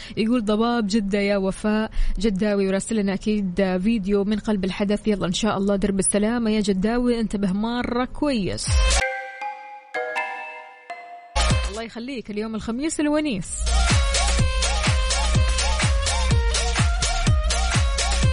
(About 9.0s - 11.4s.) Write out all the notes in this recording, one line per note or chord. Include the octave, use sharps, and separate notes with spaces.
C5 G5 G6 B6 C7 D7
G#5
B4 D#5 F#5 G#6
G5 A#5 B5 A6 C7 E7
F5